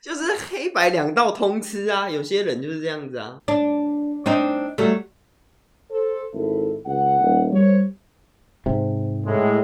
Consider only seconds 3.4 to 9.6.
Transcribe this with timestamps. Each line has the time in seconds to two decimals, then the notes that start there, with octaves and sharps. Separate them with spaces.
3.48 D4
4.26 C4 D4 D#4
4.78 F#3 G3 A3
5.90 A4 C5
6.34 G#1 E4 A4
6.86 C#2 F#5
7.21 D#1
7.52 G3 A#4 C5 C#5
8.66 G#2 C3
9.25 A2 G#3